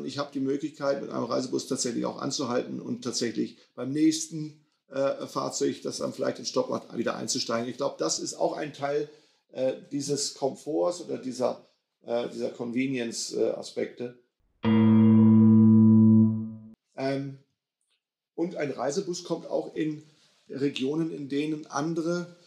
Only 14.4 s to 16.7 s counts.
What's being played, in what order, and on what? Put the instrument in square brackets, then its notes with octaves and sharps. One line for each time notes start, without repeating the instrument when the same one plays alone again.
[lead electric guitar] A2 A#4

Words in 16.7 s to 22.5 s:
Ähm, und ein Reisebus kommt auch in Regionen, in denen andere